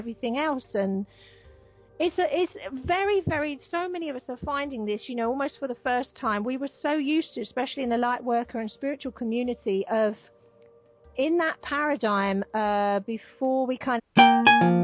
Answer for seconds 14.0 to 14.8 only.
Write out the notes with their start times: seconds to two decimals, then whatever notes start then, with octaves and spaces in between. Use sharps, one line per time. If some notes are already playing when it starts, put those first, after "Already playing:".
14.17 A#3 G5
14.47 G#5
14.61 F3